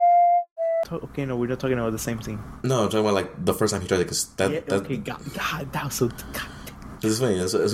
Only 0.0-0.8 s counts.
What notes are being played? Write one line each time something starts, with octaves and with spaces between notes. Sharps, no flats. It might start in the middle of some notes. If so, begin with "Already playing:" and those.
Already playing: F5
E5